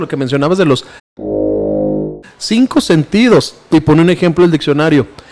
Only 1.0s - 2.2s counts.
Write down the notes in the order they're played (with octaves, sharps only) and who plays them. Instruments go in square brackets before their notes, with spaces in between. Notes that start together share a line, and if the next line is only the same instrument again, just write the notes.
[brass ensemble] G#1